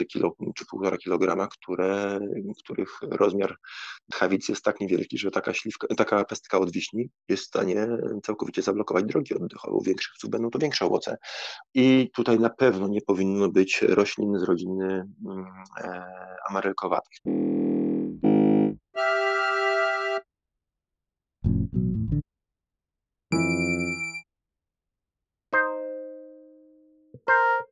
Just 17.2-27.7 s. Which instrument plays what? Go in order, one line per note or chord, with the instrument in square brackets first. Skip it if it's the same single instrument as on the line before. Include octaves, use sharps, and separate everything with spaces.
[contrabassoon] E1
G#1
[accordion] G4 E5 F6
[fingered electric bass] F1 A2 F3 C#4
A1 B2 F#3
E2 A2
A1 D3
[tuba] F2 [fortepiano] E3 [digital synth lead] D7
[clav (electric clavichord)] D#4 C5
[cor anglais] A#4 [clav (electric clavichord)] C5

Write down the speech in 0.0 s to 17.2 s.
kilo czy półtora kilograma, które, których rozmiar tchawicy jest tak niewielki, że taka śliwka, taka pestka od wiśni jest w stanie całkowicie zablokować drogi oddechowe. U większych psów będą to większe owoce. I tutaj na pewno nie powinno być roślin z rodziny rodziny mm, e, amarylkowatych,